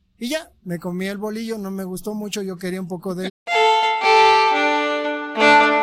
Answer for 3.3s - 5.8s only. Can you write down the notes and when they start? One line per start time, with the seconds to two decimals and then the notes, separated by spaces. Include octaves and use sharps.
3.48 A4 F5
4.02 G4 A4
4.53 D4
5.36 A3 D4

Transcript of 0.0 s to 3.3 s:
Y ya, me comí el bolillo, no me gustó mucho, yo quería un poco de